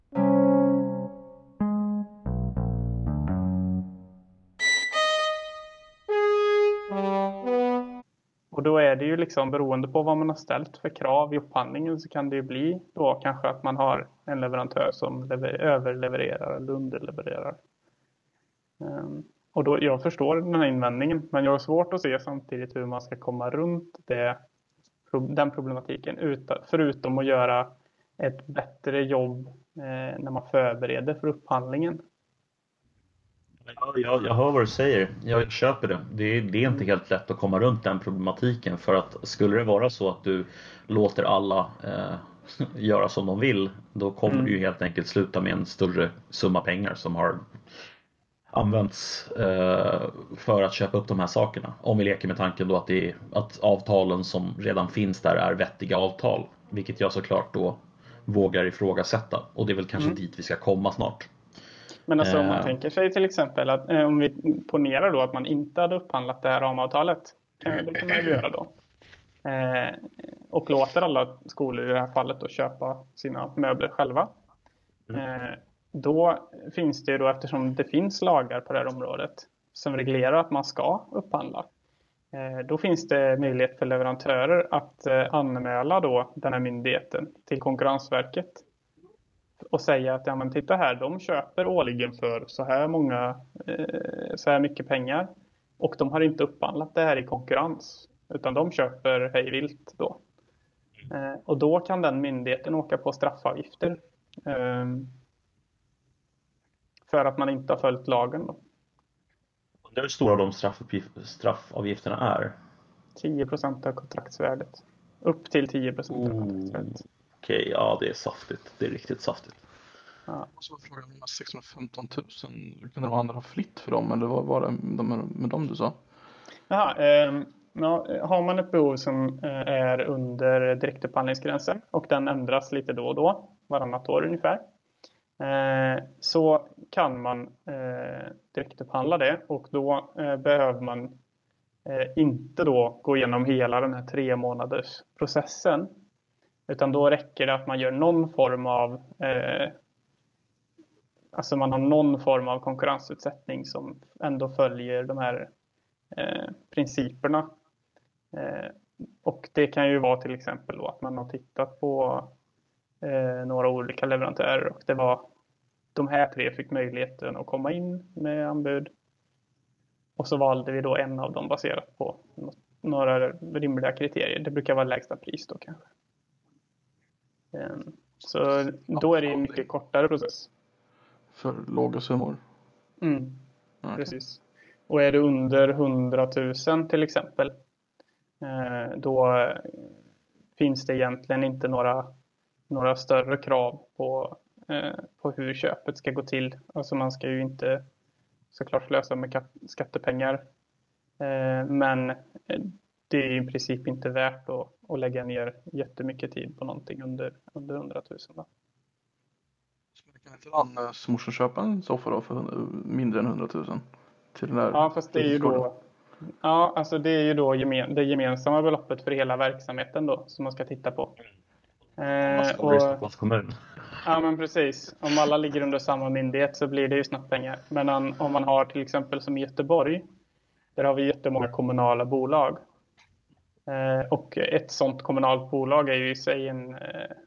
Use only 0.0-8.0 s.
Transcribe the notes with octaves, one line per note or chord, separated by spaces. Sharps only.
C3 G3 C#4 G#5
G#3
B1
A#1
D2
F#2
B6
D#5
G#4
G3
B3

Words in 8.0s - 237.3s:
Och då är det ju liksom beroende på vad man har ställt för krav i upphandlingen så kan det ju bli då kanske att man har en leverantör som överlevererar eller underlevererar. Um, och då, jag förstår den här invändningen men jag har svårt att se samtidigt hur man ska komma runt det, den problematiken utan, förutom att göra ett bättre jobb eh, när man förbereder för upphandlingen. Ja, jag, jag hör vad du säger. Jag köper det. det. är, det. är inte helt lätt att komma runt den problematiken för att skulle det vara så att du låter alla eh, göra som de vill då kommer mm. du helt enkelt sluta med en större summa pengar som har använts eh, för att köpa upp de här sakerna. Om vi leker med tanken då att, det är, att avtalen som redan finns där är vettiga avtal. Vilket jag såklart då vågar ifrågasätta och det är väl kanske mm. dit vi ska komma snart. Men alltså om man eh. tänker sig till exempel att eh, om vi ponerar då att man inte hade upphandlat det här ramavtalet. Eh, det kan man ju göra då. Eh, och låter alla skolor i det här fallet då köpa sina möbler själva. Mm. Eh, då finns det då eftersom det finns lagar på det här området som reglerar att man ska upphandla. Eh, då finns det möjlighet för leverantörer att anmäla då den här myndigheten till Konkurrensverket och säga att ja, men titta här, de köper årligen för så här många, eh, så här mycket pengar och de har inte upphandlat det här i konkurrens utan de köper hej vilt då. Eh, och då kan den myndigheten åka på straffavgifter eh, för att man inte har följt lagen. Då. Hur stora de straffavgifterna är? 10 procent av kontraktsvärdet. Upp till 10 procent av kontraktsvärdet. Okej, okay, ja det är saftigt. Det är riktigt saftigt. Ja. Och så var frågan om 615 000, kunde de andra ha flytt för dem eller vad var det med dem du sa? Jaha, eh, ja, har man ett behov som eh, är under direktupphandlingsgränsen och den ändras lite då och då, varannat år ungefär. Eh, så kan man eh, direktupphandla det och då eh, behöver man eh, inte då gå igenom hela den här tre månaders processen utan då räcker det att man gör någon form av eh, Alltså man har någon form av konkurrensutsättning som ändå följer de här eh, principerna. Eh, och det kan ju vara till exempel då att man har tittat på eh, några olika leverantörer och det var de här tre fick möjligheten att komma in med anbud. Och så valde vi då en av dem baserat på några rimliga kriterier. Det brukar vara lägsta pris då kanske. Ehm, så då är det en mycket kortare process. För låga summor? Mm, okay. precis. Och är det under 100 000 till exempel eh, då finns det egentligen inte några, några större krav på, eh, på hur köpet ska gå till. Alltså man ska ju inte såklart slösa med skattepengar. Eh, men det är i princip inte värt att, att lägga ner jättemycket tid på någonting under, under 100 000. Då. Kan inte Annes morsan köpa en soffa då för mindre än 100 000? Till den där ja, fast det är ju då... Ja, alltså det är ju då gemen, det gemensamma beloppet för hela verksamheten då som man ska titta på. Eh, och, Stockholms kommun. Ja, men precis. Om alla ligger under samma myndighet så blir det ju snabbt pengar. Men om man har till exempel som i Göteborg, där har vi jättemånga kommunala bolag. Eh, och ett sådant kommunalt bolag är ju i sig en eh,